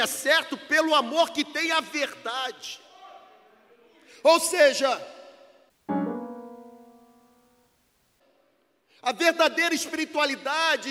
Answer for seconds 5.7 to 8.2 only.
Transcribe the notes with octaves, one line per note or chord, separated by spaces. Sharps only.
F#3 G#3 C#4 D4
A#3 B3